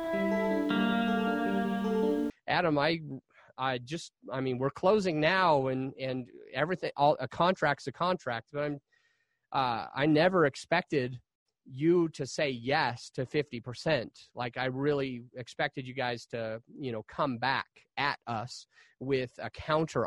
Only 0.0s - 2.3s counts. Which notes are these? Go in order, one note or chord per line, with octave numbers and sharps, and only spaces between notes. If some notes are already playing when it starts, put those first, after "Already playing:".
Already playing: E4
G3
A4
D4
G3 A#3
G3
A4
D4
G3
G3
A4
D4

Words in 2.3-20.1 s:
Adam, I. I just, I mean, we're closing now, and and everything. All a contract's a contract, but I'm, uh, I never expected you to say yes to 50%. Like I really expected you guys to, you know, come back at us with a counter